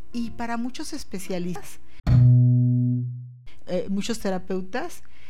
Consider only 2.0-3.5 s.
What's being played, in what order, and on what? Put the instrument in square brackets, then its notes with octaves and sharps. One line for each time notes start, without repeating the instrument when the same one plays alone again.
[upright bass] B2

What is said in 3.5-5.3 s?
eh, muchos terapeutas,